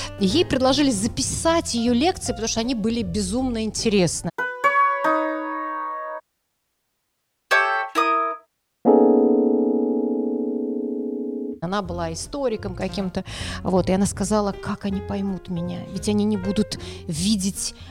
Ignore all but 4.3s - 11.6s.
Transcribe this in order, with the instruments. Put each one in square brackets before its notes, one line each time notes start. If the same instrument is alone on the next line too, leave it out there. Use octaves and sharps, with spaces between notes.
[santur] B4
C#5
D#4
[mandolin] G4 A4 C#5 E5
E4 A#4 D#6
[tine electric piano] A#3 B3 C#4 D#4 G#4 A4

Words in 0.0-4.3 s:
ей предложили записать ее лекции, потому что они были безумно интересны.